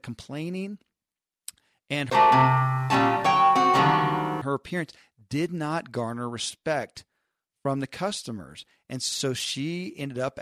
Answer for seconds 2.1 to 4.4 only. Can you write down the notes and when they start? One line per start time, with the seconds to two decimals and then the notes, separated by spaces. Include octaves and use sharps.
2.11 A3 F#4 G4 A#4 C5
2.32 C3
2.90 A#2 G3 C4 C#4 A5
3.24 F#3 C#5 G5
3.55 C4 F#4
3.74 D3 D#3 F#3 G3 A#3 C4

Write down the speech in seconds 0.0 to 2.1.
complaining and